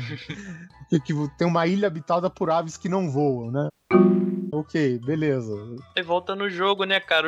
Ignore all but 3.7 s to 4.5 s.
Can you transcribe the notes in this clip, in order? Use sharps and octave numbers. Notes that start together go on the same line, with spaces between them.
F3 G3 B3 F4 F#4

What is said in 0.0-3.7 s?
que, que tem uma ilha habitada por aves que não voam, né?